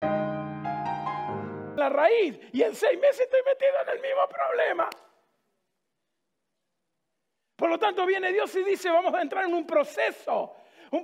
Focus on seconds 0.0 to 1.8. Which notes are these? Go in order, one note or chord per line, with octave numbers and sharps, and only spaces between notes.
F2 D3 G#3 D#4 D#5 G5
F5 G#5
G5 A#5
G#5 C6
G#2 D#3 G3 A#3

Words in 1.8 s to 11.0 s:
la raíz y en seis meses estoy metido en el mismo problema. Por lo tanto, viene Dios y dice, vamos a entrar en un proceso, un